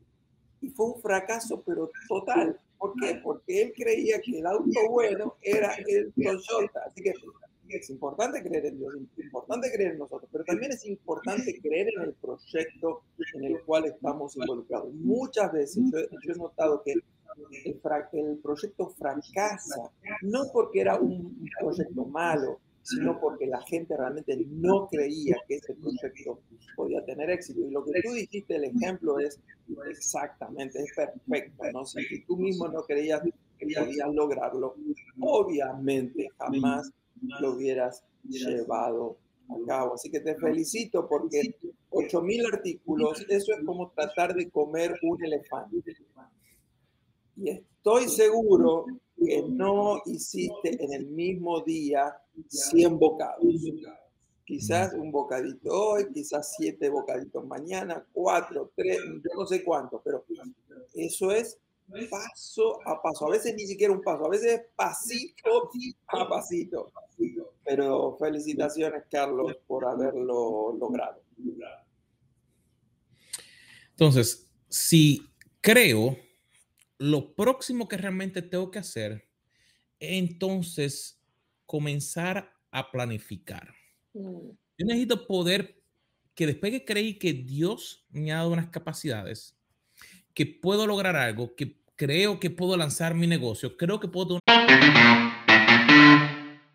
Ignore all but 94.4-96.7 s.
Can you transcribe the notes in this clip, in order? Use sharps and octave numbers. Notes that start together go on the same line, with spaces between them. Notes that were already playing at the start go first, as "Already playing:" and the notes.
A#3
C3
D3
A#2
A2
A#2
D3